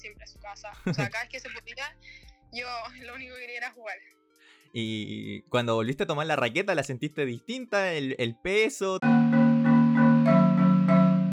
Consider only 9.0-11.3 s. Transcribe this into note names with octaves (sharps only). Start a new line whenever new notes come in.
D#3 A#3 C#4 F#5
D#3 A#3 C#4
D#3 A#3 C#4
D#3 A#3 C#4
D#3 F#3 C#4 E5
D#3 F#3 C#4
D#3 F#3 C#4 E5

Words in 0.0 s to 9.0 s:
siempre a su casa. O sea, cada vez que se podía, yo lo único que quería era jugar. Y cuando volviste a tomar la raqueta, ¿la sentiste distinta? ¿El, el peso?